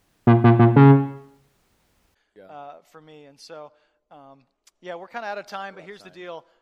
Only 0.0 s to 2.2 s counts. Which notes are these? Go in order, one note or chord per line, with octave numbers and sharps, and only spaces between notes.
A#2
A#2
A#2
C#3